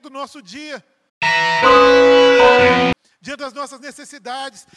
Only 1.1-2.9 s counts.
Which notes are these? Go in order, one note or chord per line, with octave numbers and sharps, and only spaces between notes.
B4 E5 A#5
C#4 E4 B4 C5 C6 D#6
B3 C#5 A#5 B5
F2